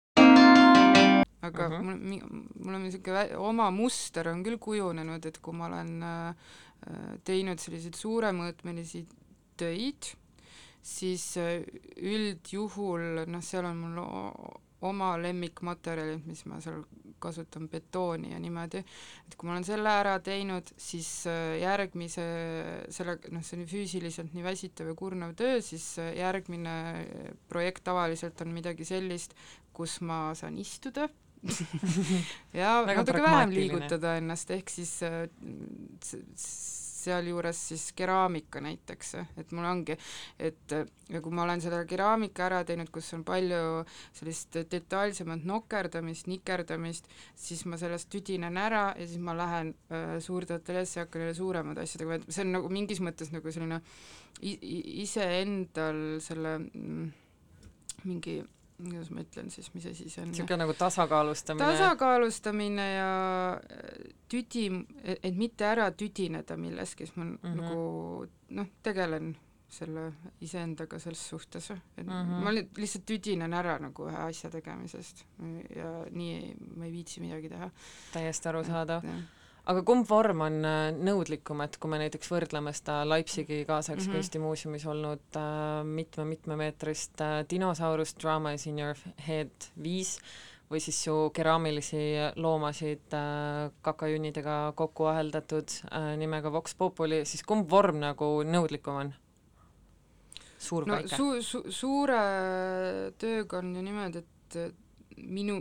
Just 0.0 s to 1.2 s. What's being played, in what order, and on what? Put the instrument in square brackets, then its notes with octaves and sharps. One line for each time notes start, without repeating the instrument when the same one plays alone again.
[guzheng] A#3 [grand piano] C4 D#4
[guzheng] F4
F4
G3
G3